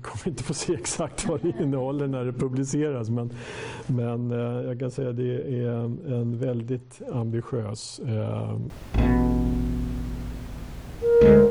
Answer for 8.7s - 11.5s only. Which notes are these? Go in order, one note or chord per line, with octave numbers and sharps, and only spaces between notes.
A1 B2
A#4
D2 G#3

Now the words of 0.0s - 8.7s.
kommer inte få se exakt vad det innehåller när det publiceras. Men, men eh, jag kan säga att det är en väldigt ambitiös eh,